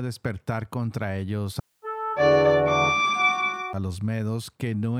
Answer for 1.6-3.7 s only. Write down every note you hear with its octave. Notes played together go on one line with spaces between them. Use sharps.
A4
E2 D3 F#4 D5
D6
F#4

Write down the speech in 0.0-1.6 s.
despertar contra ellos